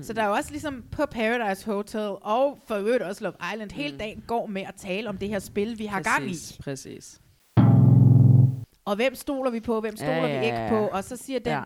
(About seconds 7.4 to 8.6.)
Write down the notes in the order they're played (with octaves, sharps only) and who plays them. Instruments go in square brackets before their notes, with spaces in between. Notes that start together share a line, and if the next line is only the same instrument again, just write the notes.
[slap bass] A2 C3 F3 G3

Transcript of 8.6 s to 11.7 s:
Og hvem stoler vi på, hvem stoler Ja, vi ja, ikke ja. på, og så siger den Ja.